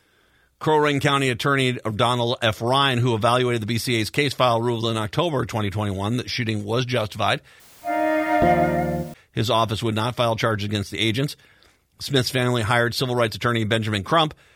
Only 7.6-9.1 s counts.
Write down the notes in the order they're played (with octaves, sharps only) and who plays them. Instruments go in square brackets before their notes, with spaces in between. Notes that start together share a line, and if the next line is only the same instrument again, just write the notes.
[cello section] D#4 [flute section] D5 F5
[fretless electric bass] D#2 F3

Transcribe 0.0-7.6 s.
Crow Wing County Attorney Donald F. Ryan, who evaluated the BCA's case file, ruled in October 2021 that shooting was justified.